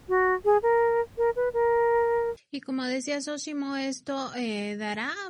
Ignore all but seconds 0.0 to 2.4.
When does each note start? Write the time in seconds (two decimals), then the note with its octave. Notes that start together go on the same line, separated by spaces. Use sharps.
0.09 F#4
0.45 G#4
0.63 A#4
1.18 A#4
1.36 B4
1.53 A#4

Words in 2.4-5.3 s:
Y como decía Sosimo, esto eh, dará